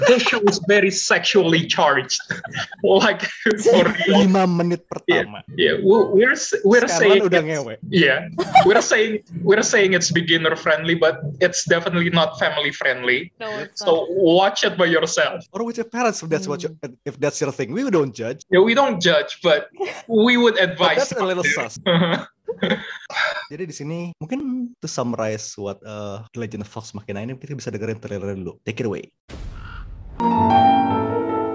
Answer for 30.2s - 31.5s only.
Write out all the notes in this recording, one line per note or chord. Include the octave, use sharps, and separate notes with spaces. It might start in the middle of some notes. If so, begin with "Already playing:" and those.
Already playing: F3 A#3 C#4 A#5
A5
A2
G5
C#4
A2 A4
A#4
E4
A4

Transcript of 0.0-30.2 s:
This show is very sexually charged. like for Lima menit pertama. yeah, we- we're we're Sekarang saying udah ngewe. Yeah, we're saying we're saying it's beginner friendly, but it's definitely not family friendly. No, it's not. So watch it by yourself. Or with your parents if that's what you, if that's your thing. We don't judge. Yeah, we don't judge, but we would But advise. that's a little not to. sus. Jadi di sini mungkin to summarize what uh, The Legend of Vox Machina ini kita bisa dengerin trailer dulu. Take it away.